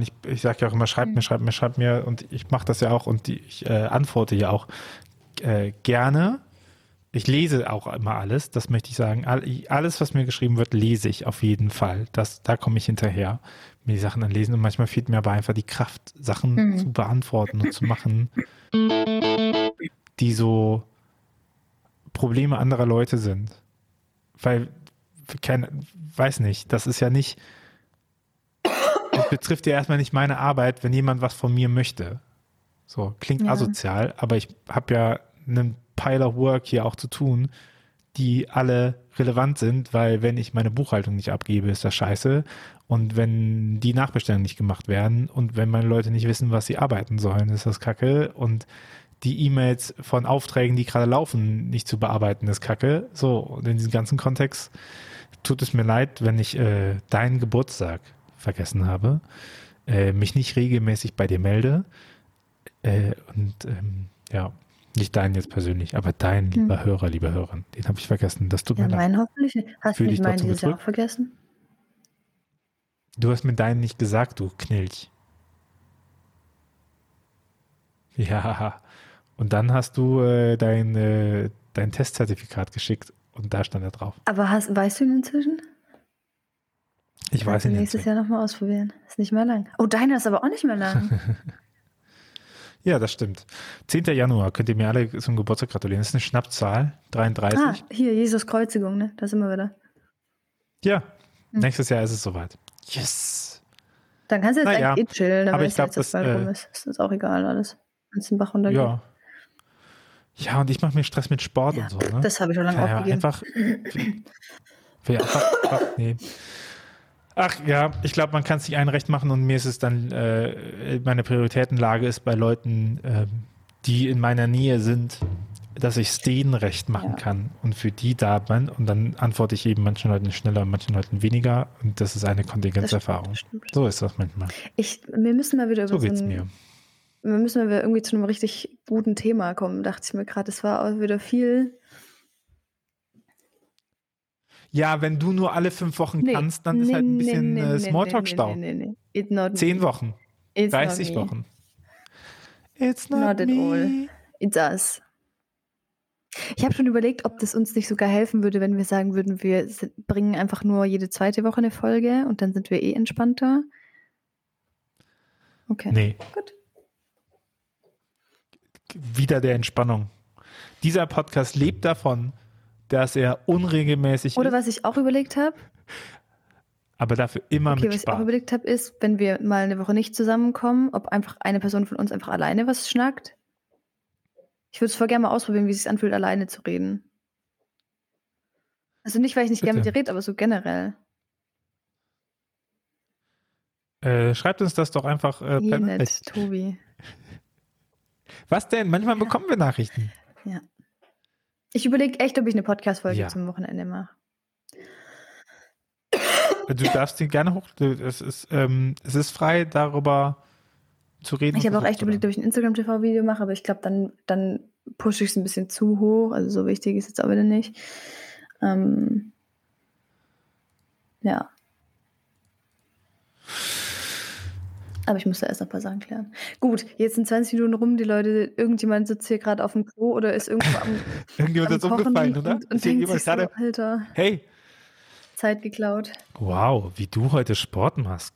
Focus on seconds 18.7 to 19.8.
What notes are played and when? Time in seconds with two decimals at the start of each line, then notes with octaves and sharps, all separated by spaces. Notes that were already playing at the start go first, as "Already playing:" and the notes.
18.74 A3
18.89 E4 A4
19.07 A3
19.22 E4 A4
19.38 A3
19.53 E4 A4